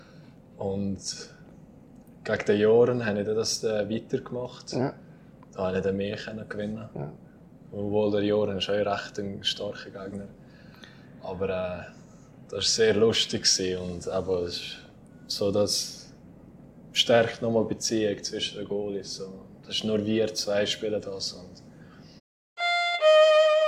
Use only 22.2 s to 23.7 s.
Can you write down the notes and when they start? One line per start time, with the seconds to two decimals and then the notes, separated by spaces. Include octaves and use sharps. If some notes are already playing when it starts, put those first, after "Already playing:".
22.59 F5
23.01 D#5